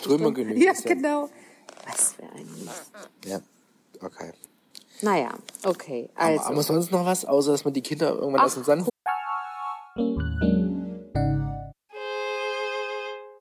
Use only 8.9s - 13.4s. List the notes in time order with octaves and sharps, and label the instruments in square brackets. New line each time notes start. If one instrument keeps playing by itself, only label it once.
[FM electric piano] F#5 G#5 A5 C#6 E6 F6
G3 A#3 C#4
D#2 A2 F#6
F#3 G#3 A#3 C#4 D4
G#1 G#2 C#3 D#4 D5 F#5
[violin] G#4 C5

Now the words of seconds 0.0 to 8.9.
Strömung genügt Ja, ja. genau. Was für ein Mist. Ja. Okay. Naja, okay, Also. Haben wir sonst noch was, außer dass wir die Kinder irgendwann aus Ach, dem Sand,